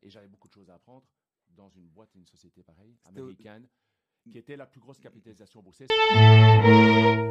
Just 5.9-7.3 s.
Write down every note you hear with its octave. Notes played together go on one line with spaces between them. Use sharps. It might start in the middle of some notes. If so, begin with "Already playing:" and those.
Already playing: A4
A2
A2 A#4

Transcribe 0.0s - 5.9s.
Et j'avais beaucoup de choses à apprendre dans une boîte, une société pareille, américaine, qui était la plus grosse capitalisation boursière.